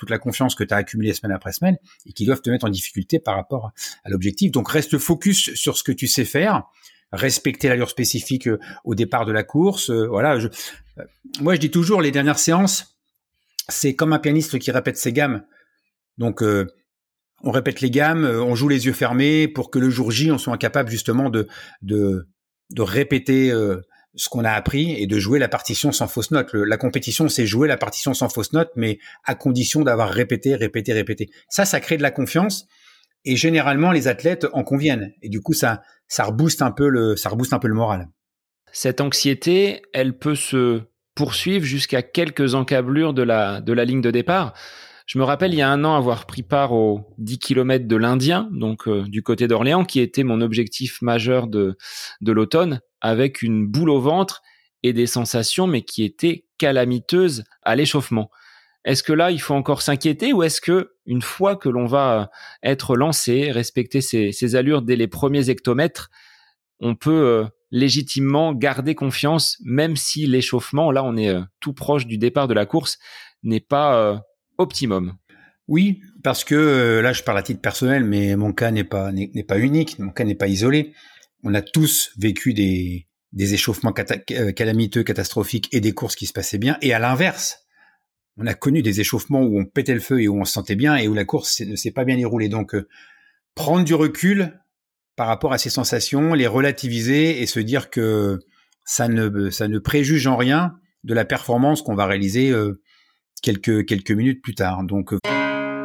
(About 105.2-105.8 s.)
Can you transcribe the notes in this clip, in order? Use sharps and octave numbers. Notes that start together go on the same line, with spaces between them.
C#3 G#3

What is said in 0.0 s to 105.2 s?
toute la confiance que tu as accumulée semaine après semaine et qui doivent te mettre en difficulté par rapport à l'objectif. Donc reste focus sur ce que tu sais faire, respecter l'allure spécifique euh, au départ de la course, euh, voilà, je, moi je dis toujours les dernières séances c'est comme un pianiste qui répète ses gammes. Donc on répète les gammes, euh, on joue les yeux fermés pour que le jour J, on soit incapable justement de de, de répéter euh, ce qu'on a appris et de jouer la partition sans fausse note. la compétition, c'est jouer la partition sans fausse note, mais à condition d'avoir répété, répété, répété. Ça, ça crée de la confiance et généralement les athlètes en conviennent. Et du coup, ça, ça rebooste un peu le, ça rebooste un peu le moral. Cette anxiété, elle peut se poursuivre jusqu'à quelques encablures de la, de la ligne de départ. Je me rappelle il y a un an avoir pris part aux 10 km de l'Indien, donc euh, du côté d'Orléans, qui était mon objectif majeur de, l'automne, avec une boule au ventre et des sensations, mais qui étaient calamiteuses à l'échauffement. Est-ce que là, il faut encore s'inquiéter ou est-ce que une fois que l'on va être lancé, respecter ses, allures dès les premiers hectomètres, on peut euh, légitimement garder confiance, même si l'échauffement, là, on est euh, tout proche du départ de la course, n'est pas optimum. Oui, parce que euh, là, je parle à titre personnel, mais mon cas n'est pas n'est pas unique, mon cas n'est pas isolé. On a tous vécu des des échauffements euh, calamiteux, catastrophiques et des courses qui se passaient bien. Et à l'inverse, on a connu des échauffements où on pétait le feu et où on se sentait bien et où la course ne s'est pas bien déroulée. Donc, euh, prendre du recul par rapport à ces sensations, les relativiser et se dire que ça ne ça ne préjuge en rien de la performance qu'on va réaliser quelques quelques minutes plus tard. Donc euh,